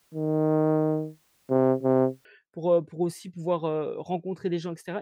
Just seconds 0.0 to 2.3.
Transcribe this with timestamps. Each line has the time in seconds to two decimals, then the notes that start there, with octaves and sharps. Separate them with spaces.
0.14 D#3
1.49 C3
1.83 C3